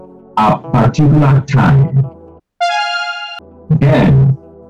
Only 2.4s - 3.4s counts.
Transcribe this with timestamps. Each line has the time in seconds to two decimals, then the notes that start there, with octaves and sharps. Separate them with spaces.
2.60 F5
2.69 G#5
2.77 F6